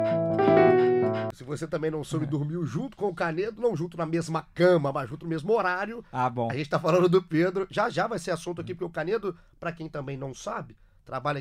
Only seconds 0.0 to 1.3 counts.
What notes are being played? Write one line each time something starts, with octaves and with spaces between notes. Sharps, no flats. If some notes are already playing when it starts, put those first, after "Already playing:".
Already playing: A2 E4
E3
A2
G4
E3 E4
F#4
B2
A2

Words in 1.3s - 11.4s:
Se você também não soube dormir junto com o Canedo, não junto na mesma cama, mas junto no mesmo horário, Ah, bom. a gente tá falando do Pedro. Já já vai ser assunto aqui, porque o Canedo, pra quem também não sabe, trabalha